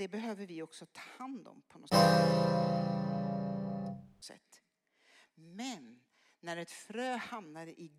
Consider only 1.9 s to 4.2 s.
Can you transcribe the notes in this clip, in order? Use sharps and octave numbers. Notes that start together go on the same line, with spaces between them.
G2 C#3 E3 G3 C5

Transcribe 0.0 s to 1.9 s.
det behöver vi också ta hand om på något